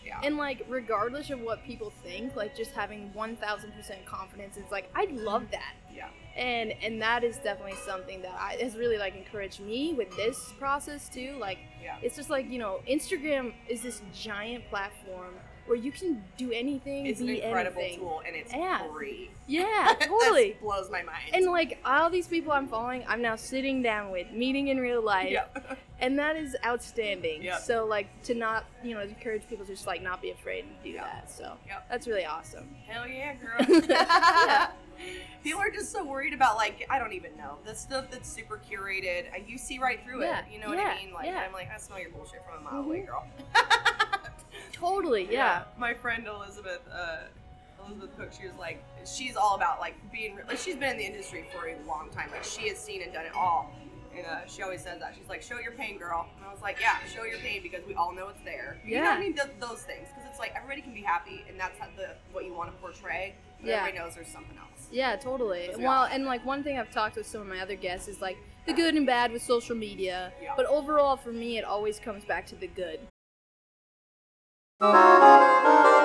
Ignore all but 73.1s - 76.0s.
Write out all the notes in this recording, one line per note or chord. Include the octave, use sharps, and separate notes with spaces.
G#3 G4 E6
D#4 F4 F#4 C#5
C#4 F4 G#4 C#5
C5
D4 D#4 A#4
G4 A#4 C5 D5